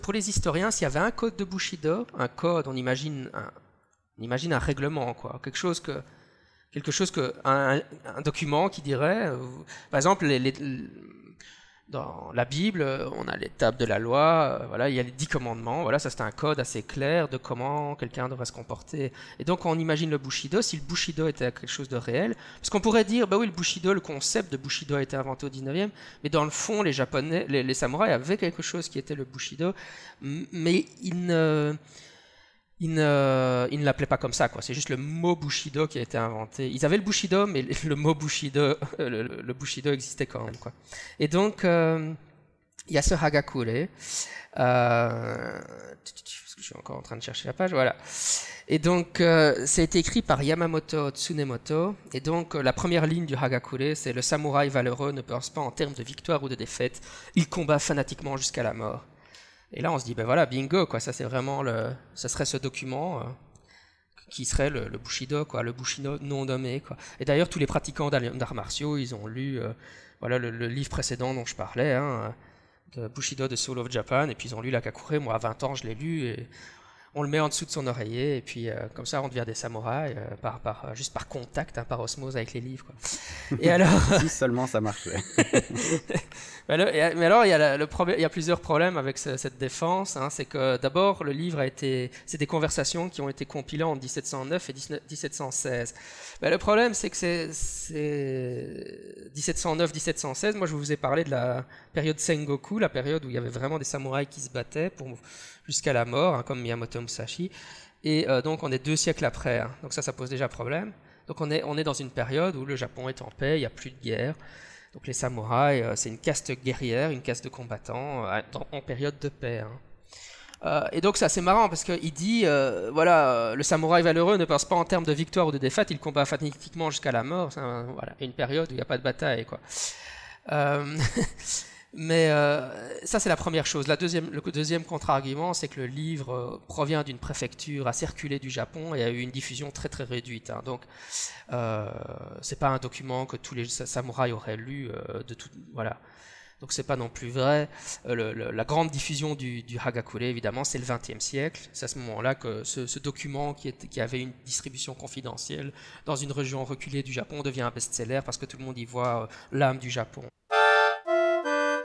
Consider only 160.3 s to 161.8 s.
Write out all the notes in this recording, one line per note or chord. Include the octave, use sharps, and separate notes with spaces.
A4 D5 F5 G5 A5 D#6
F4 E5
D4 B4 G6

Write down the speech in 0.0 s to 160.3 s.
pour les historiens, s'il y avait un code de Bushido, un code, on imagine un, on imagine un règlement, quoi, quelque chose que quelque chose que un, un document qui dirait, euh, par exemple, les, les dans la Bible, on a l'étape de la loi, euh, voilà, il y a les dix commandements, voilà, ça c'est un code assez clair de comment quelqu'un devrait se comporter. Et donc on imagine le Bushido, si le Bushido était quelque chose de réel, parce qu'on pourrait dire, bah oui, le Bushido, le concept de Bushido a été inventé au 19e, mais dans le fond, les Japonais, les, les samouraïs avaient quelque chose qui était le Bushido, mais ils ne il ne, il ne l'appelait pas comme ça, quoi. C'est juste le mot Bushido qui a été inventé. Ils avaient le Bushido, mais le mot Bushido, le, Bushido existait quand même, quoi. Et donc, euh, il y a ce Hagakure. Euh, je suis encore en train de chercher la page, voilà. Et donc, euh, ça a été écrit par Yamamoto Tsunemoto. Et donc, euh, la première ligne du Hagakure, c'est le samouraï valeureux ne pense pas en termes de victoire ou de défaite. Il combat fanatiquement jusqu'à la mort. Et là, on se dit, ben voilà, bingo, quoi. Ça, c'est vraiment le, ça serait ce document euh, qui serait le, Bushido, quoi, le Bushido non nommé, quoi. Et d'ailleurs, tous les pratiquants d'arts martiaux, ils ont lu, euh, voilà, le, livre précédent dont je parlais, hein, de Bushido, The Soul of Japan, et puis ils ont lu la Kakure. Moi, à 20 ans, je l'ai lu, et on le met en dessous de son oreiller et puis euh, comme ça on devient des samouraïs euh, par, par, euh, juste par contact, hein, par osmose avec les livres. Quoi. Et alors Si seulement ça marchait. mais, alors il y, a le problème, il y a plusieurs problèmes avec cette défense. Hein, c'est que d'abord le livre a été, c'est des conversations qui ont été compilées en 1709 et 1716. Mais le problème c'est que c'est 1709-1716. Moi je vous ai parlé de la période Sengoku, la période où il y avait vraiment des samouraïs qui se battaient pour jusqu'à la mort, hein, comme Miyamoto Musashi. Et euh, donc on est deux siècles après, hein. donc ça, ça pose déjà problème. Donc on est, on est dans une période où le Japon est en paix, il n'y a plus de guerre. Donc les samouraïs, euh, c'est une caste guerrière, une caste de combattants euh, en période de paix. Hein. Et donc c'est assez marrant parce qu'il dit, voilà, le samouraï valeureux ne pense pas en termes de victoire ou de défaite, il combat fanatiquement jusqu'à la mort. voilà, une période où il n'y a pas de bataille, quoi. Mais euh, ça, c'est la première chose. La deuxième, le deuxième contre-argument, c'est que le livre euh, provient d'une préfecture à circuler du Japon et a eu une diffusion très très réduite. Hein. Donc, euh, c'est pas un document que tous les samouraïs auraient lu euh, de tout. Voilà. Donc c'est pas non plus vrai. Euh, le, la grande diffusion du, du Hagakure, évidemment, c'est le XXe siècle. C'est à ce moment-là que ce, ce document qui, est, qui, avait une distribution confidentielle dans une région reculée du Japon devient un best-seller parce que tout le monde y voit l'âme du Japon.